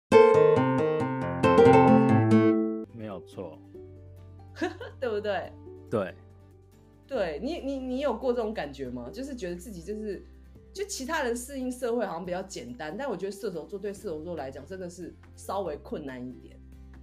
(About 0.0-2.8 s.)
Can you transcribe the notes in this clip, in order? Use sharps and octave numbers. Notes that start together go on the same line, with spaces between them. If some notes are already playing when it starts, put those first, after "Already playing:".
A#3 A4 C5
D#3
C3
D#3
C3
F2
F2 A4 C5
G4 A#4
C3
A4 C5
A3
A2
A3